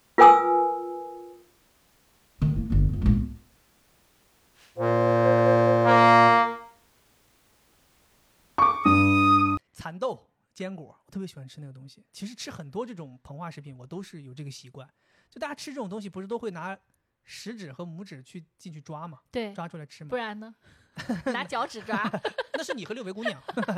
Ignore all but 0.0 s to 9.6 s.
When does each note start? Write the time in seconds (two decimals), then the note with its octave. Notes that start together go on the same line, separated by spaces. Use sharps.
0.18 F4 A#4 B4 G#5 D#6 E6
2.42 G#2 D#3
2.56 A#3 E4
2.70 G1 E2
2.89 F2 D#3
3.02 A#1 G#2
3.13 B3
4.78 A#2 C5
5.86 A#3
8.58 C#6 D6
8.85 G2 D#6